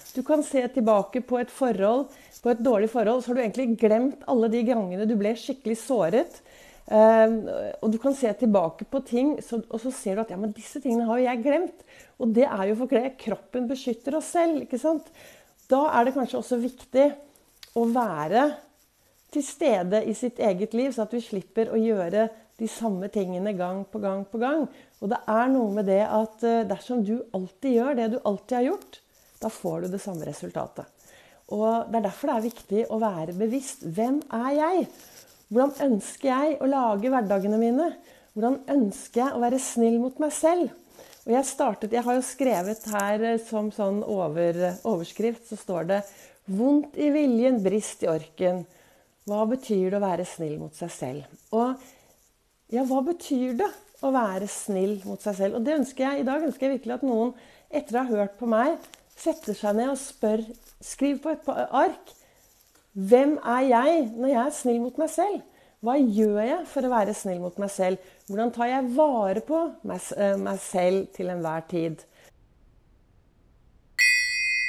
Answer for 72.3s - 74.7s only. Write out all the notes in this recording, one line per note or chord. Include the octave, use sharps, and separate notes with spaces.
B6 C7 D#7